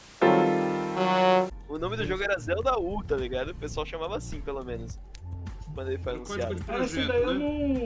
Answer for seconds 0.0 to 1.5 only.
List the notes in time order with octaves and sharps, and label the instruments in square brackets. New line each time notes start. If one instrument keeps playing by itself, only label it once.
[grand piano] D#3 G3 C4 F4 A4 [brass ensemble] F#3
[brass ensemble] F#3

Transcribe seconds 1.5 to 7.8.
O nome do jogo era Zelda U, tá ligado? O pessoal chamava assim, pelo menos. Quando ele foi O código anunciado. de projeto, daí eu né?